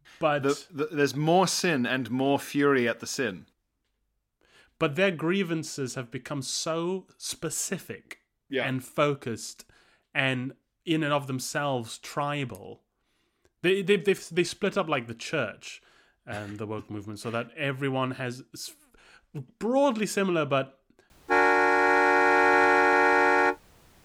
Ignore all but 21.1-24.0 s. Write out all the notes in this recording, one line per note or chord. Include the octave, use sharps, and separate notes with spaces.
D4 F#4 A#4 G#5